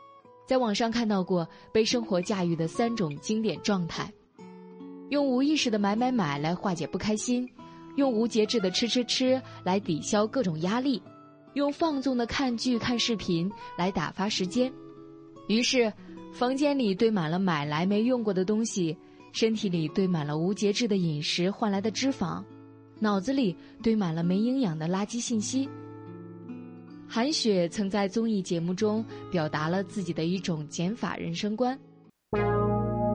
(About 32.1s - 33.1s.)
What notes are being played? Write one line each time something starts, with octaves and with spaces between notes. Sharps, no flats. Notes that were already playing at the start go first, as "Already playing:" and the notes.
A#1 A#2 G#3 G#4